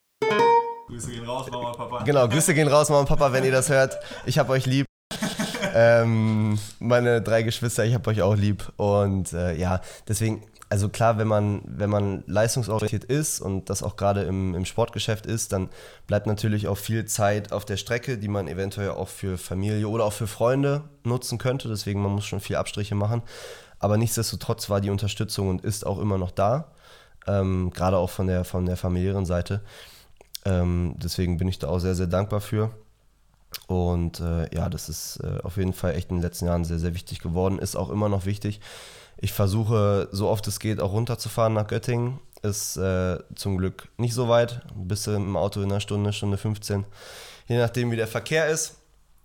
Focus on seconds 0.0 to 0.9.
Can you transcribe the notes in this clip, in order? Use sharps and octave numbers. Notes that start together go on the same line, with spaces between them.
A4
G#3
A#4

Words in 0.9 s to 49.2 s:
Grüße gehen raus, Mama und Papa. Genau, Grüße gehen raus, Mama und Papa, wenn ihr das hört. Ich habe euch lieb. ähm, meine drei Geschwister, ich habe euch auch lieb. Und äh, ja, deswegen, also klar, wenn man, wenn man leistungsorientiert ist und das auch gerade im, im Sportgeschäft ist, dann bleibt natürlich auch viel Zeit auf der Strecke, die man eventuell auch für Familie oder auch für Freunde nutzen könnte. Deswegen, man muss schon viel Abstriche machen. Aber nichtsdestotrotz war die Unterstützung und ist auch immer noch da, ähm, gerade auch von der, von der familiären Seite. Ähm, deswegen bin ich da auch sehr, sehr dankbar für. Und äh, ja, das ist äh, auf jeden Fall echt in den letzten Jahren sehr, sehr wichtig geworden, ist auch immer noch wichtig. Ich versuche, so oft es geht, auch runterzufahren nach Göttingen. Ist äh, zum Glück nicht so weit. Bist du im Auto in einer Stunde, Stunde 15, je nachdem, wie der Verkehr ist.